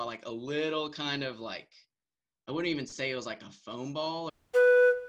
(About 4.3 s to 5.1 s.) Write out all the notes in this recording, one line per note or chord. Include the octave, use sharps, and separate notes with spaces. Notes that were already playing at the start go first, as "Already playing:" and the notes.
B4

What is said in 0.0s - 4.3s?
like a little kind of like I wouldn't even say it was like a foam ball